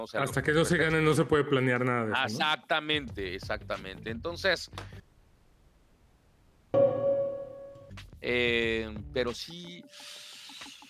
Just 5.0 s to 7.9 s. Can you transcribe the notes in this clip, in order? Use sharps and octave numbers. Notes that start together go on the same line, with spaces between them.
C#5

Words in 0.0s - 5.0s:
O sea, Hasta que no se gane no se puede planear nada de eso, ¿no? Exactamente, exactamente. Entonces,